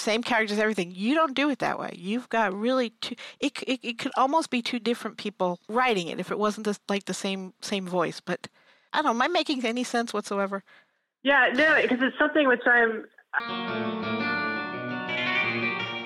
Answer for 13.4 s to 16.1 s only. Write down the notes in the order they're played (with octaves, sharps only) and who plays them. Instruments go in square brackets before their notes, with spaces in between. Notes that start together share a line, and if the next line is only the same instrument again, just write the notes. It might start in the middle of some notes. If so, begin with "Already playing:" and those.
Already playing: [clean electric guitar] A#3
F#3
A#2 A3
F#3
A2 A#3
F#3 D4
A2
F#3
B2
F#3
B2 E4
F4
F#3 F#4
G4
A#2 G#4
F#3 G4
A#2 A#4